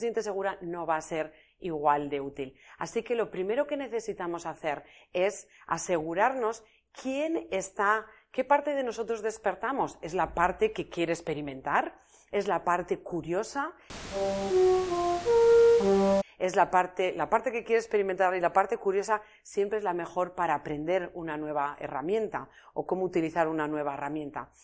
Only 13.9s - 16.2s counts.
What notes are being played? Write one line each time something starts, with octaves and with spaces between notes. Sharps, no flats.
G3
F#4
F4
A#4
G3